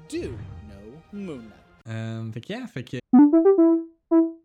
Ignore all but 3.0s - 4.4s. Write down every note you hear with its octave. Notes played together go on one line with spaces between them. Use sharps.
B3
D4
E4
G4
E4
E4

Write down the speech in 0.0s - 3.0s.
do know Moon Knight. Um, fait que yeah, fait